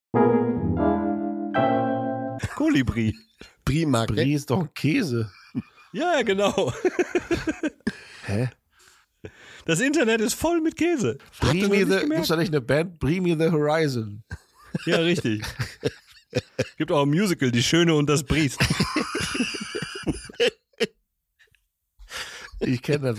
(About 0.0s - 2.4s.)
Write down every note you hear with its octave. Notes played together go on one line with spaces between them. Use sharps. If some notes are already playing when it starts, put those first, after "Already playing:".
A#2 A3 B3 G#4 A#4
E2 G2
G#3 D4 E4 F5
A#2 C#4 C5 E5 G5 G6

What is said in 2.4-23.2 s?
Kolibri. Primark. Brie ist doch Käse. Ja, genau. Hä? Das Internet ist voll mit Käse. Ihr me the, gibt's da nicht eine Band? Brie me the Horizon. Ja, richtig. Gibt auch ein Musical, Die Schöne und das Bries. Ich kenne das.